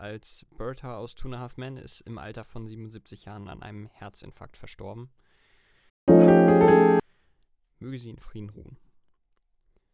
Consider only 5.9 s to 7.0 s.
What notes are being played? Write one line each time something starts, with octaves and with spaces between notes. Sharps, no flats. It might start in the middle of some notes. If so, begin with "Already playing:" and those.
F3 A3 C#4 D#4 F4
G4
G#4
A4
F3 A3 C#4 F4 G#4